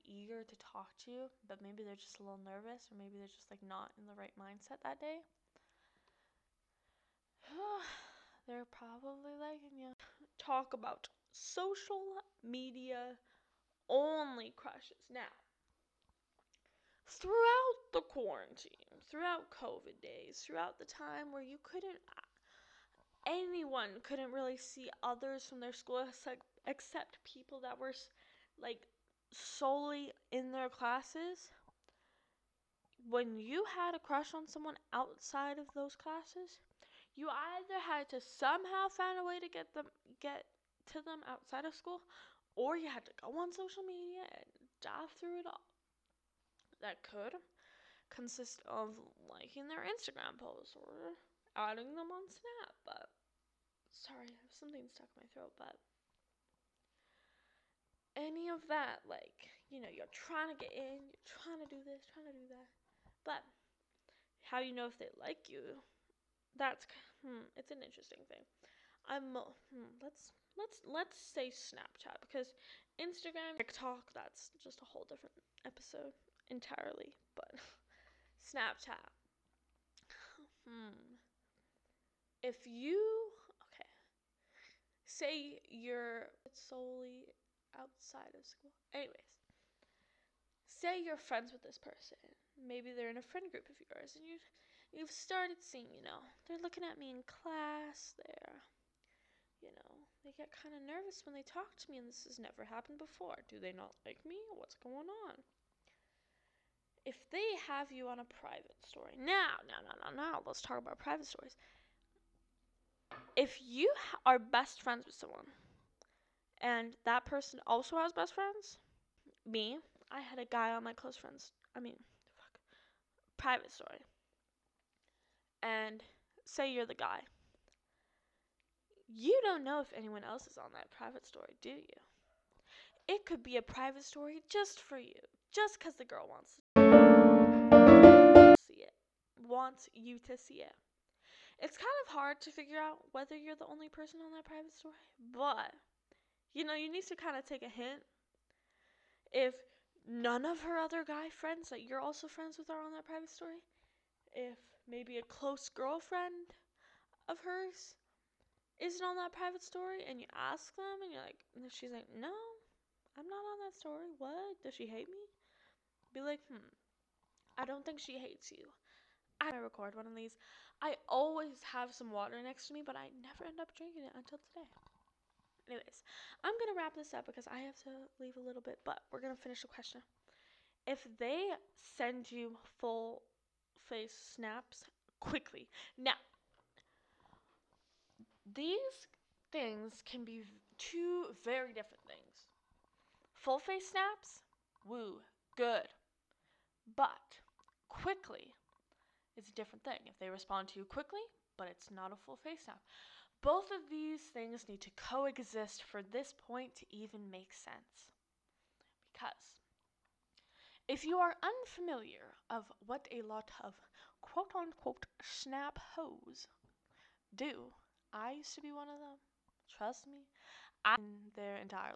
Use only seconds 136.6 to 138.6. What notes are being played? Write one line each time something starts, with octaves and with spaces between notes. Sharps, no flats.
A3 C#4
A#3 D4
A#3 D4
C#4 E4
D4 F4
D4 F4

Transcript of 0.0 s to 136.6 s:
eager to talk to you, but maybe they're just a little nervous or maybe they're just like not in the right mindset that day. they're probably liking you. Talk about social media only crushes. Now, throughout the quarantine, throughout COVID days, throughout the time where you couldn't anyone couldn't really see others from their school except, people that were like solely in their classes, when you had a crush on someone outside of those classes, you either had to somehow find a way to get them get to them outside of school, or you had to go on social media and dive through it all. That could consist of liking their Instagram posts or adding them on Snap, but sorry, I have something stuck in my throat, but any of that, like, you know, you're trying to get in, you're trying to do this, trying to do that. But how you know if they like you? That's, hmm, it's an interesting thing. I'm hmm, let's let's let's say Snapchat because Instagram, TikTok, that's just a whole different episode entirely. But Snapchat. Hmm. If you okay, say you're solely outside of school. Anyways, say you're friends with this person. Maybe they're in a friend group of yours, and you you've started seeing, you know, they're looking at me in class. They're you know, they get kind of nervous when they talk to me, and this has never happened before. Do they not like me? What's going on? If they have you on a private story, now, now, now, now, now, let's talk about private stories. If you are best friends with someone, and that person also has best friends, me, I had a guy on my close friends, I mean, fuck, private story. And say you're the guy you don't know if anyone else is on that private story, do you? It could be a private story just for you, just because the girl wants to